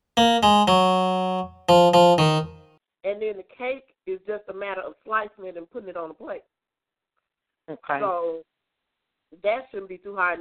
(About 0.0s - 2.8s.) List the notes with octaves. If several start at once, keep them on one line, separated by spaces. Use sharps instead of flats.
A#3
G#3
F#3
F3
F3
D#3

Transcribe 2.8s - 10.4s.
and then the cake is just a matter of slicing it and putting it on a plate. Okay. So that shouldn't be too hard.